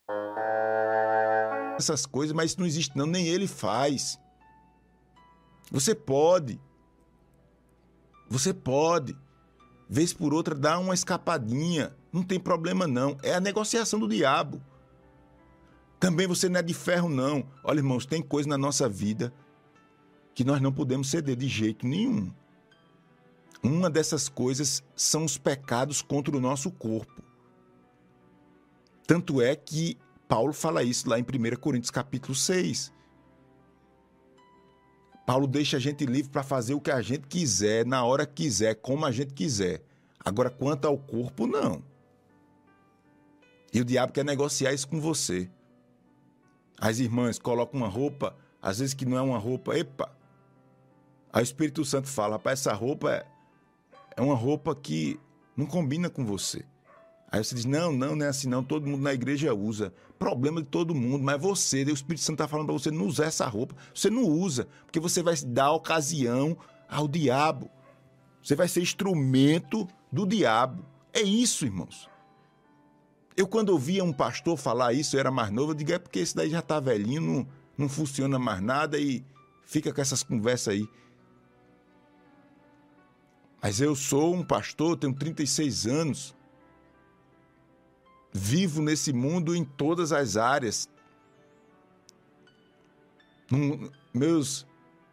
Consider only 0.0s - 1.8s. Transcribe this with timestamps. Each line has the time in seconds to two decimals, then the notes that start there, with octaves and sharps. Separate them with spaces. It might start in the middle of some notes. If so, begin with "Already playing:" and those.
0.08 G#2
0.36 A2
1.51 C#4